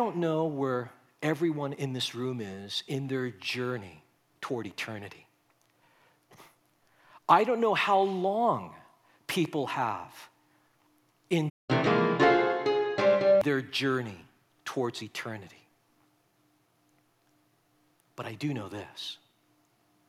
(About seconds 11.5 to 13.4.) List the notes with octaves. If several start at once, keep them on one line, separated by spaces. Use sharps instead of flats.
C3 E3 A3
E3 F3 G#3 A#3
F4 F#4 G#4 A4 C5 F5
G#4
G3 G#3 G4 C5
G3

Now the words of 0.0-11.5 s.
don't know where everyone in this room is in their journey toward eternity. I don't know how long people have in